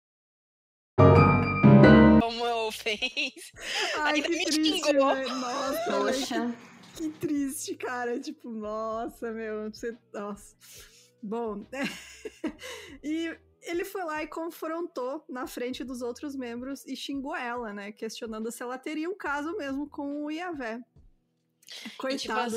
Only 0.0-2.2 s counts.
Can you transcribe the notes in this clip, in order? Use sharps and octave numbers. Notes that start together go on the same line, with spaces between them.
D#1 F#2 C#3 A#4 D#5 D6
G1 D#6 D7
D7
C#3 E3 G3 G#3 D4
D2 D#4 A#4 C5 F#6 B6